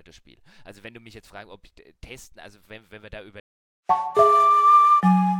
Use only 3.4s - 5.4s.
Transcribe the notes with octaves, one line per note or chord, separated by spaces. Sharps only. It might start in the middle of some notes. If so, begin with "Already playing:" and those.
F#5 A5 C#6
G#4 E5 D6
F#3 G#5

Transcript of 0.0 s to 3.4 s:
das Spiel. Also wenn du mich jetzt fragst, ob ich testen, also wenn, wenn wir da über